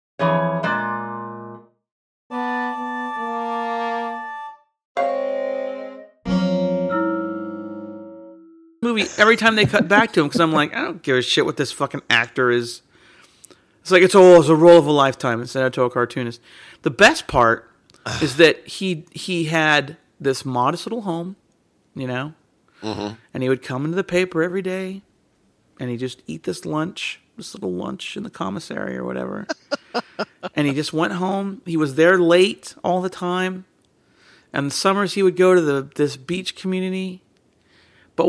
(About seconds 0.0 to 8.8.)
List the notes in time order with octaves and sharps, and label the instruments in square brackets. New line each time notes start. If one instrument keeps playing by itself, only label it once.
[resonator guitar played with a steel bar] F2 E3 G#4 C#5
A#2 G#3 D5
[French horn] B3 [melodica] D5 A5
[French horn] B3
A#3
[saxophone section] G#3 C4 [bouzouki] C#5 [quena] D#5 [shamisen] F5
[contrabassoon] F2 [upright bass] F#3 F4 [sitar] A#3 C#4
[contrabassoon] G#2 [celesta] E4 E6 F6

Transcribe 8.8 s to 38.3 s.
movie every time they cut back to him because I'm like, I don't give a shit what this fucking actor is. It's like it's oh, it's a role of a lifetime instead of to a cartoonist. The best part is that he he had this modest little home, you know, mm-hmm. and he would come into the paper every day, and he just eat this lunch, this little lunch in the commissary or whatever, and he just went home. He was there late all the time, and the summers he would go to the this beach community, but